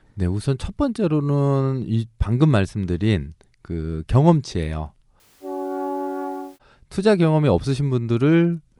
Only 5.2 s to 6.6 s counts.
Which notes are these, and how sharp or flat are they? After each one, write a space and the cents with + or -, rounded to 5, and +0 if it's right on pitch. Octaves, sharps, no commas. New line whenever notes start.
C#4 +35 F#4 +20